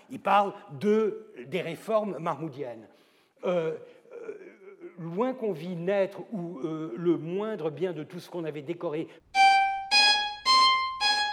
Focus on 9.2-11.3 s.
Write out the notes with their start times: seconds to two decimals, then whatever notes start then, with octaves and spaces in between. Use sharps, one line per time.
9.35 G5
9.91 G#5
10.46 C6
11.01 G#5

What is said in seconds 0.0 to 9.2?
Il parle de, des réformes mahmoudiennes. Euh, euh, loin qu'on vit naître ou euh, le moindre bien de tout ce qu'on avait décoré